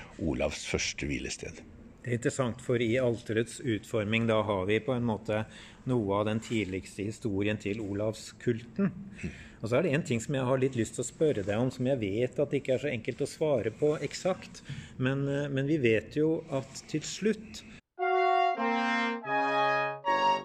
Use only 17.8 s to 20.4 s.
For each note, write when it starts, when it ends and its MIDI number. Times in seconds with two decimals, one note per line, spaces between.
18.00 18.51 66
18.00 18.51 77
18.56 19.15 58
18.56 19.15 60
19.24 19.96 49
19.24 19.96 75
19.24 19.96 80
20.05 20.37 31
20.05 20.37 49
20.05 20.37 73
20.05 20.37 82